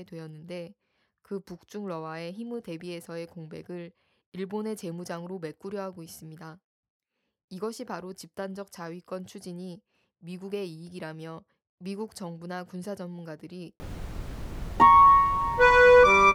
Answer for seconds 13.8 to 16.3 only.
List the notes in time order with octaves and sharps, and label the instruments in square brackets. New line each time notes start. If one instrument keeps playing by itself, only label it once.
[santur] A#5 C#6
[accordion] B4
G3 D6